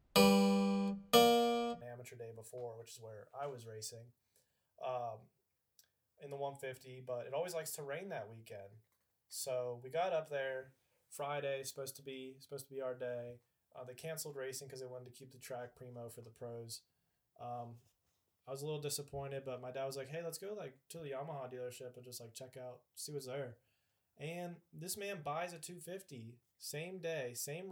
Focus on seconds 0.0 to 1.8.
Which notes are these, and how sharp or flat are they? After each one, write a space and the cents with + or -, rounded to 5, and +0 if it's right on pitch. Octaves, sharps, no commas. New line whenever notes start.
G3 +20 B4 -15 D5 -5
A#3 +20 D5 +10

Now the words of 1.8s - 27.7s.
amateur day before, which is where I was racing, um, in the one fifty. But it always likes to rain that weekend, so we got up there. Friday supposed to be supposed to be our day. Uh, they canceled racing because they wanted to keep the track primo for the pros. Um, I was a little disappointed, but my dad was like, "Hey, let's go like to the Yamaha dealership and just like check out, see what's there." And this man buys a 250 same day, same